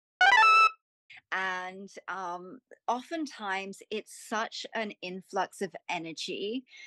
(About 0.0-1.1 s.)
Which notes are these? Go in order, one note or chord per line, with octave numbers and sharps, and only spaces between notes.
F#5
G5
B5
A5
E6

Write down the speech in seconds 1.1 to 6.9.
and um oftentimes it's such an influx of energy